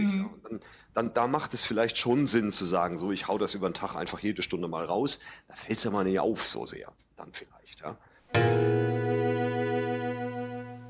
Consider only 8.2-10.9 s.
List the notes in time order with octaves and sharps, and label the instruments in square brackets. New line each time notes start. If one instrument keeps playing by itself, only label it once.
[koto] A#2 [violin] B3 [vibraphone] E4 G#4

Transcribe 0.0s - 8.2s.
Mhm. Ja. Und dann, dann, da macht es vielleicht schon Sinn zu sagen, so, ich hau das über den Tag einfach jede Stunde mal raus. Da fällt es ja mal nicht auf so sehr, dann vielleicht. Ja.